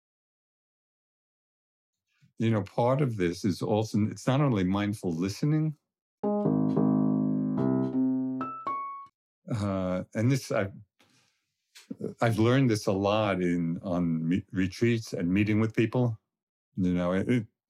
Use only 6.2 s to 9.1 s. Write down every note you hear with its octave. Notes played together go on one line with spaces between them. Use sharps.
G#3
G#1
G#1
C2
C3
E6
C#6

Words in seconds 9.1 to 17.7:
uh, and this I've I've learned this a lot in on me- retreats and meeting with people you know, it,